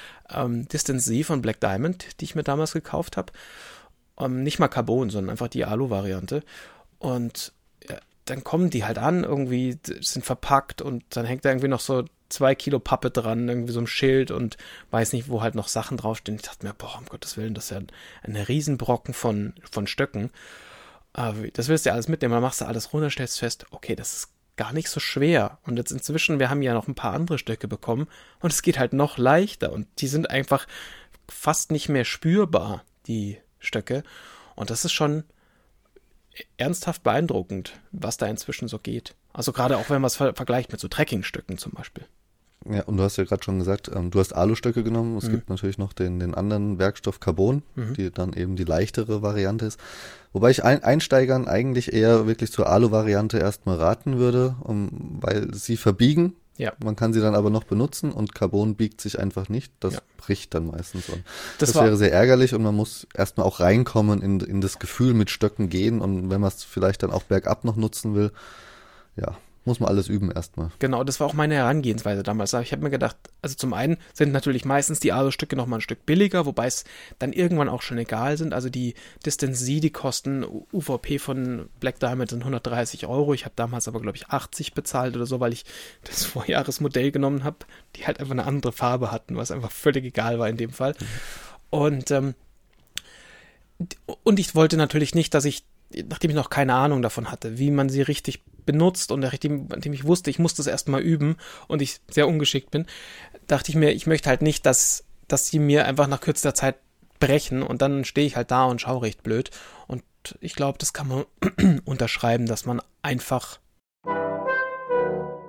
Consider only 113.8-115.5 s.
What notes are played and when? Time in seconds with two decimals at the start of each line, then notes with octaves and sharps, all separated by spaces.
114.04 G2 E3 G3 B4
114.46 C5
114.89 D#2 D#3 F#3 B4